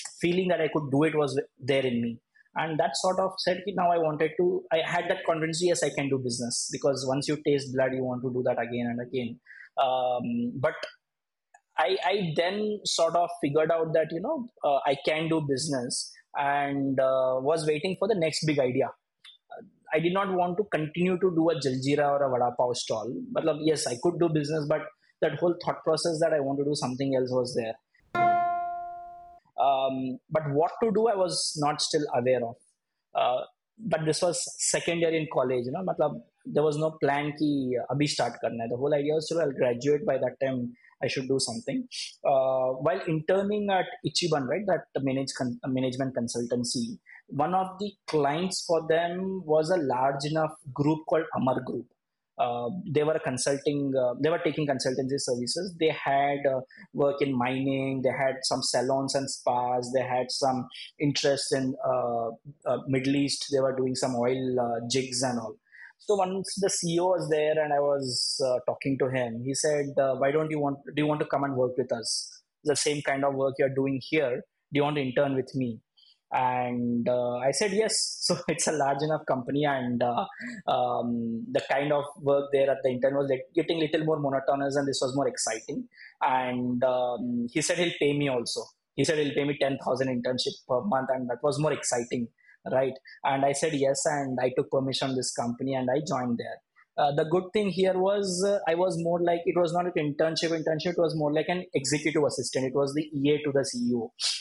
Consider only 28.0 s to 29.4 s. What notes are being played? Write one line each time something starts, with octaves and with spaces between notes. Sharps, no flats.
F4